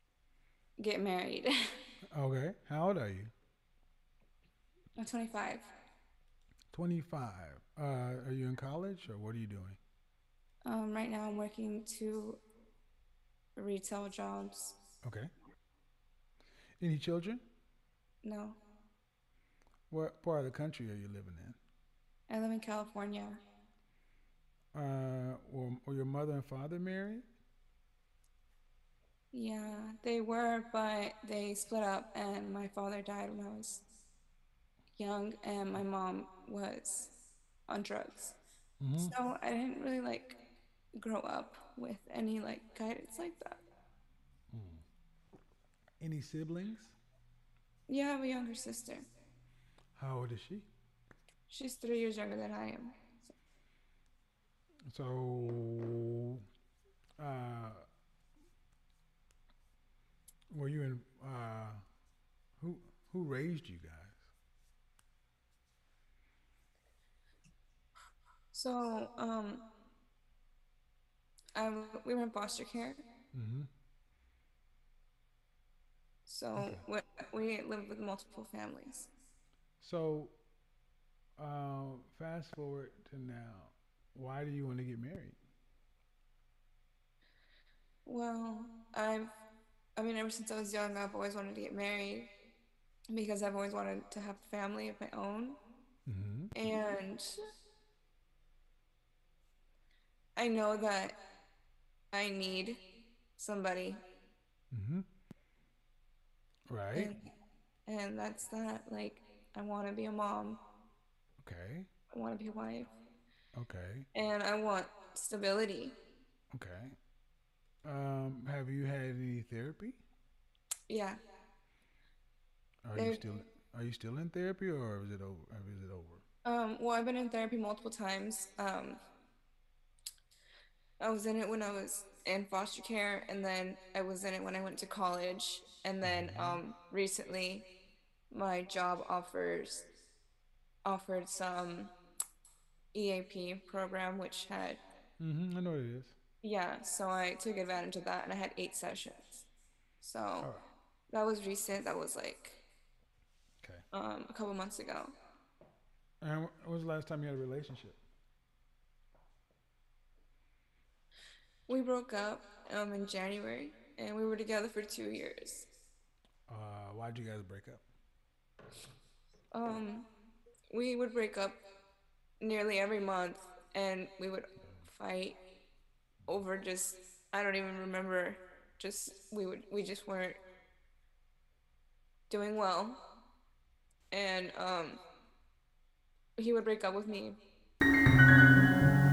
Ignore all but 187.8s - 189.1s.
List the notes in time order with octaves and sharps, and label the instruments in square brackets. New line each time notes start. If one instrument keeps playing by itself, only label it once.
[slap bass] C#4 [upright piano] A#6
[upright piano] C7
[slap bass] C3 [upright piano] A#6
[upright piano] F#6
[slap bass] C#4 [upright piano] G#6
[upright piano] F#6
[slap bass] F#3
C#3